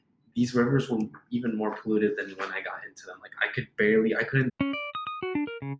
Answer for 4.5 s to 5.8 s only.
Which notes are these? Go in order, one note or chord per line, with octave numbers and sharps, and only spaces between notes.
C#4
D5
D#6
D#6
F#4
D4
A#4
C#3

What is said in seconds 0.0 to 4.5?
these rivers were even more polluted than when I got into them. Like I could barely, I couldn't.